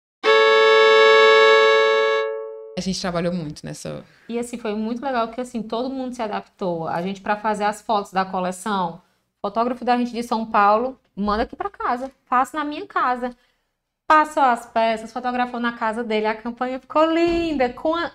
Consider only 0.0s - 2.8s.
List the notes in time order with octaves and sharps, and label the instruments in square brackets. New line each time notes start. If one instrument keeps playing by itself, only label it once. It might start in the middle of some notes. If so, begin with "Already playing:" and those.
[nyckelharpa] A4 C#5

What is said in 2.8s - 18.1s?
a gente trabalhou muito nessa. E assim, foi muito legal que assim, todo mundo se adaptou. A gente, para fazer as fotos da coleção, fotógrafo da gente de São Paulo, manda aqui para casa, faço na minha casa. Passou as peças, fotografou na casa dele, a campanha ficou linda, com a,